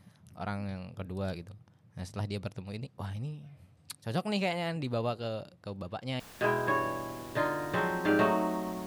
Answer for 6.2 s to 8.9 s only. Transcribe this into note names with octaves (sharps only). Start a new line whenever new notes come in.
B2 G#3 E4 G5
G2 E3 C#5
D3 D#4 F4
F3 F#3 G#3 C4
G#2 G4 D5 F5
F#3 A3 D#4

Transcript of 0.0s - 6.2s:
orang yang kedua gitu. Nah setelah dia bertemu ini, wah ini cocok nih kayaknya dibawa ke ke bapaknya